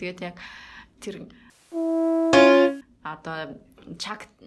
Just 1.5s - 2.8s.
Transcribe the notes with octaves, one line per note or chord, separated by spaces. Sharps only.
E4
C#4 F4